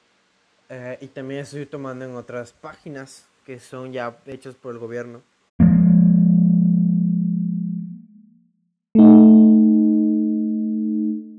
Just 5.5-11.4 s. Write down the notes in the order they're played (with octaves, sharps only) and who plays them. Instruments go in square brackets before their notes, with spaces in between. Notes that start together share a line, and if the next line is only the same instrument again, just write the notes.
[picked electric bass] F3 G#3 A#3
[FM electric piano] A3 D#4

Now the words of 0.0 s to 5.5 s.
Eh, y también estoy tomando en otras páginas que son ya hechas por el gobierno.